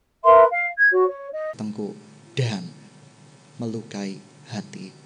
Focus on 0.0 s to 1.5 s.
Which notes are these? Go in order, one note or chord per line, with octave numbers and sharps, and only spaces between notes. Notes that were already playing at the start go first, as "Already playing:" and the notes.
A#4 B4 E5 C6
F5
G#6
F#4 C#5
C#5
D#5